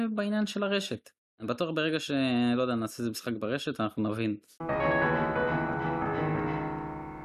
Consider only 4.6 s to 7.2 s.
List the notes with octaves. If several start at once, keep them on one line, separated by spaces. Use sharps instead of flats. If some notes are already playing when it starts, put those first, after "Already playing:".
Already playing: E3
C#2 D#5
C#5
E3
C#5
D#2 B4
D#2
C#2 B4
E3
C#2
E3
G#1
D#3
C#2